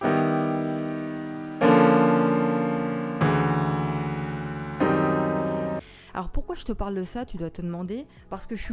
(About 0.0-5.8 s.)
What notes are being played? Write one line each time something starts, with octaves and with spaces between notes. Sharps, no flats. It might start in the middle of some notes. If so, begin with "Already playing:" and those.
D#3 G3 B3 E4 G4
D3 F3 A#3 C#4
D2 C#3 E3
F#2 D#3 G3 C4 D#4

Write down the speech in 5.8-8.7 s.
Alors pourquoi je te parle de ça, tu dois te demander, parce que je suis